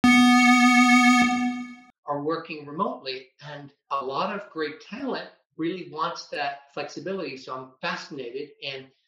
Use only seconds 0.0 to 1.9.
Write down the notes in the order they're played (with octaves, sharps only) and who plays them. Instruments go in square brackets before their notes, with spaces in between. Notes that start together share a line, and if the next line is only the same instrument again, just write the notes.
[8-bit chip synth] B3 C#7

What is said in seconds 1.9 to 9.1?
are working remotely and a lot of great talent really wants that flexibility. So I'm fascinated in